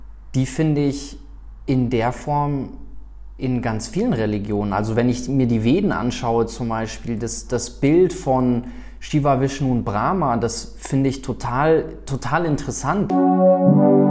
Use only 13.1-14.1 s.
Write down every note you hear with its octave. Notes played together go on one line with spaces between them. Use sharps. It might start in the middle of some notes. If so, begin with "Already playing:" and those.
Already playing: F#3 C#4 F#4
D3 G3 B3 D4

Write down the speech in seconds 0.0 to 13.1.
die finde ich in der Form in ganz vielen Religionen. Also wenn ich mir die Veden anschaue zum Beispiel, das, das Bild von Shiva, Vishnu und Brahma, das finde ich total, total interessant.